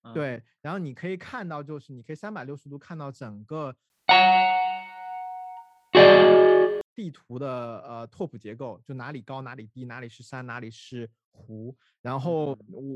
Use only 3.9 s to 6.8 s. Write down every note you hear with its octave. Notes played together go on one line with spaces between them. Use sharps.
F#5 A#5
F#4 G#4 D5 D#5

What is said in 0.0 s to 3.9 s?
对，然后你可以看到，就是你可以三百六十度看到整个。